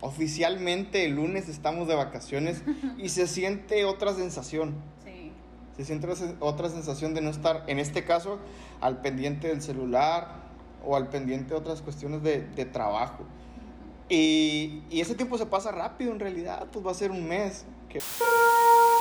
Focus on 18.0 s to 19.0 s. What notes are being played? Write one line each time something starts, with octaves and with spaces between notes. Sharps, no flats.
A#4